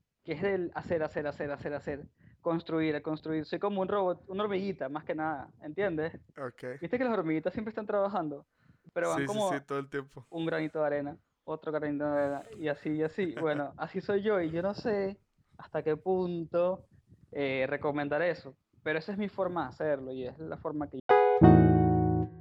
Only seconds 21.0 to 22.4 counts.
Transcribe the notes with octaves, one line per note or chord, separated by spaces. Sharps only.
G#4 B4 F#5
E2 A2 E3 D#4 F#4 F#5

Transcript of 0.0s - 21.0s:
que es del hacer, hacer, hacer, hacer, hacer, construir, construir. Soy como un robot, una hormiguita, más que nada, ¿entiendes? Okay. Viste que las hormiguitas siempre están trabajando, pero van como sí, todo el tiempo. un granito de arena, otro granito de arena, y así, y así. Bueno, así soy yo, y yo no sé hasta qué punto eh, recomendar eso, pero esa es mi forma de hacerlo, y es la forma que